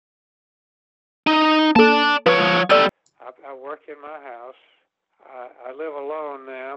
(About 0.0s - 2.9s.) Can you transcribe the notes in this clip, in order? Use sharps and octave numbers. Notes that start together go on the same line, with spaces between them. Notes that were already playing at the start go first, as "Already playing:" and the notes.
D#4
A#3 A4 D5 A5
F3 B4 C#5
G3 A4 D5 D#7